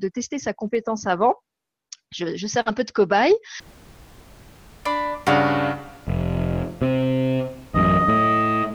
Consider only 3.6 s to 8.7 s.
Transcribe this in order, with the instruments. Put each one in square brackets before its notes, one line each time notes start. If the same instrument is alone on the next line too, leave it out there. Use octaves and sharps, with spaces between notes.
[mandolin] D4 D5 B5
[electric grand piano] G2 C#3 D4 [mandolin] F#4 F5
[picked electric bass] F1
C3
[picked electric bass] A1 F#2 [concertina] D#5
[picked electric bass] A2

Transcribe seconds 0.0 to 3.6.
tester sa compétence avant je, sers un peu de cobaye.